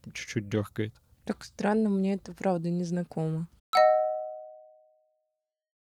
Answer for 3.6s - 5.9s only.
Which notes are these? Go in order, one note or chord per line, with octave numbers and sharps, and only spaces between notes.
D#5 F#5 E6